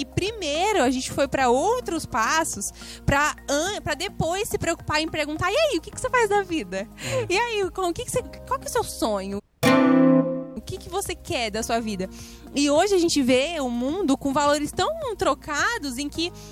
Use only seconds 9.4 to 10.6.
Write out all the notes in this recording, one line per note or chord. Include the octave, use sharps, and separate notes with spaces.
E3 C4 D4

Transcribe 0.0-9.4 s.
primeiro a gente foi pra outros passos pra an- pra depois se preocupar em perguntar: "E aí, o que que você faz da vida? E aí, com- o que que você, qual que é o seu sonho?